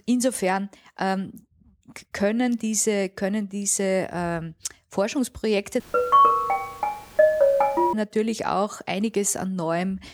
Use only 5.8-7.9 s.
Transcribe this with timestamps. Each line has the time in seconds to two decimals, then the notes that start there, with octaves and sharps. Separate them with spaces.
5.94 B4
6.12 C#6
6.25 A#4
6.50 G5
6.83 G#5
7.19 D#5
7.41 C#5
7.60 G#5
7.77 F4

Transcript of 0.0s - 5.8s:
insofern ähm, können diese, können diese ähm, Forschungsprojekte